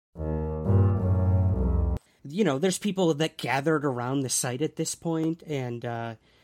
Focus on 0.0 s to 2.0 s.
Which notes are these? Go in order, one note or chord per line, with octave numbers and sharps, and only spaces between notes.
D#2
G2 A#2
F#2 A2
C2 F2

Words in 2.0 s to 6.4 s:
You know, there's people that gathered around the site at this point, and uh,